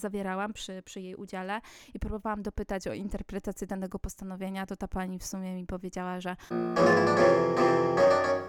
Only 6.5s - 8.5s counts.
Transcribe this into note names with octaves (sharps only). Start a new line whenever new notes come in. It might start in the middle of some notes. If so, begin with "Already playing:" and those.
Already playing: A#1
A#1 G#2 E3 C#4
F4
E4
D4
F2 C3 E3 C#4
F2 C3 E3 C4
F#2 D#3 C#4
D4
C#4